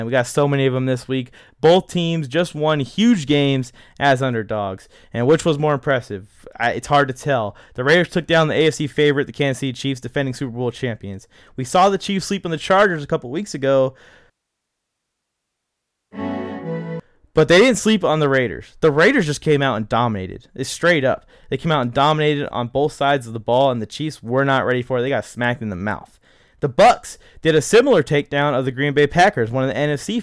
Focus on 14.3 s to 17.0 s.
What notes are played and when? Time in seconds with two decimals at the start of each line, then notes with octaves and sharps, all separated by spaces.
16.16 G2 A3 B3 C#4 F#4
16.62 E3 A3 B4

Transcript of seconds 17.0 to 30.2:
but they didn't sleep on the Raiders. The Raiders just came out and dominated. It's straight up. They came out and dominated on both sides of the ball, and the Chiefs were not ready for it. They got smacked in the mouth. The Bucks did a similar takedown of the Green Bay Packers, one of the NFC